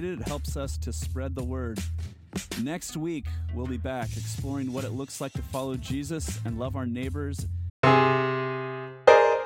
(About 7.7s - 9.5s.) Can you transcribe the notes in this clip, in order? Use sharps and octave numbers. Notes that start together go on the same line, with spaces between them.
C3 G#4
G#4 A#4 C5 D5 D#5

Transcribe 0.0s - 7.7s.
it. It helps us to spread the word. Next week, we'll be back exploring what it looks like to follow Jesus and love our neighbors